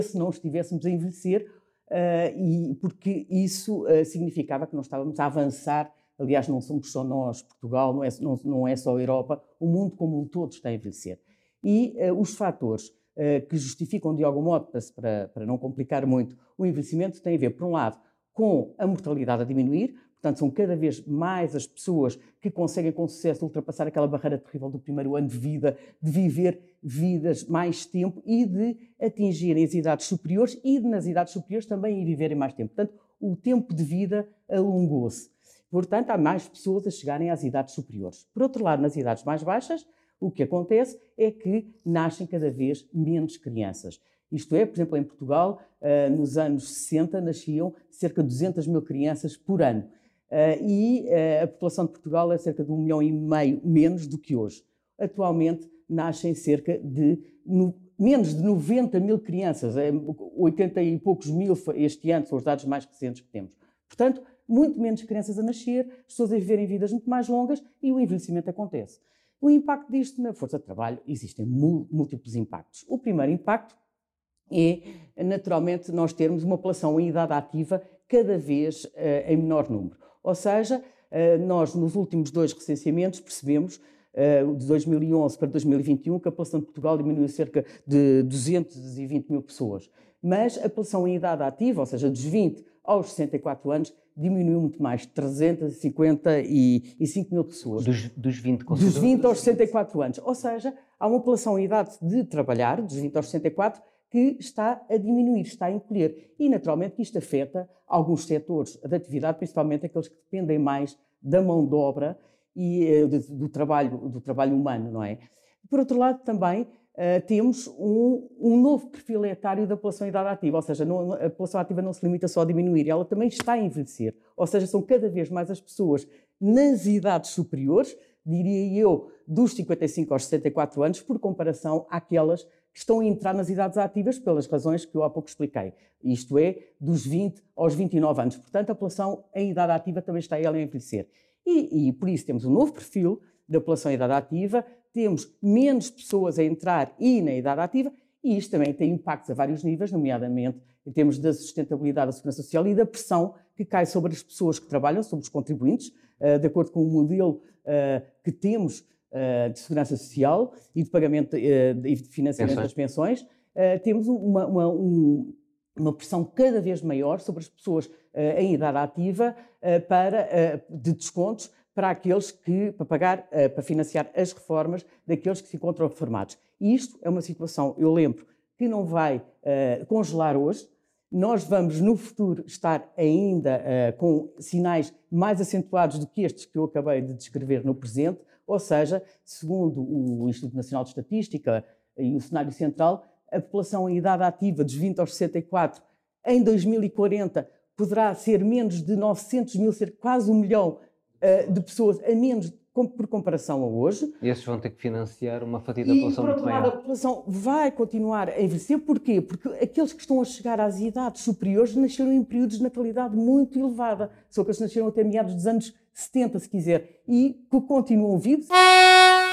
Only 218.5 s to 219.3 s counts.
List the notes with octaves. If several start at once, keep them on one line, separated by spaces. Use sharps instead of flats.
F#4